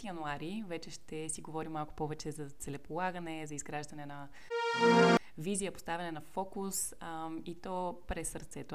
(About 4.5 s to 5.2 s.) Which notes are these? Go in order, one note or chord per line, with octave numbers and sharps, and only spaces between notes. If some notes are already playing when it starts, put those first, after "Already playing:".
Already playing: A#4
C3 F3 A#3